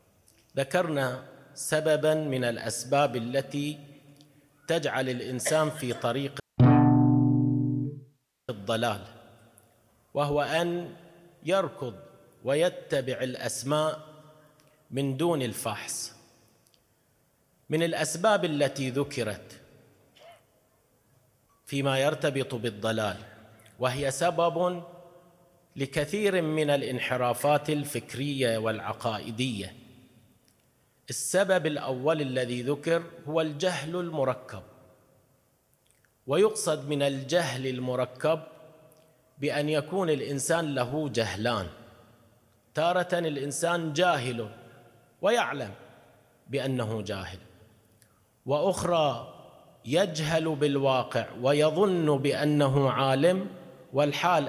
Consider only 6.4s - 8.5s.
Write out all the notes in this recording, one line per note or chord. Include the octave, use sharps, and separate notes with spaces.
B2 D3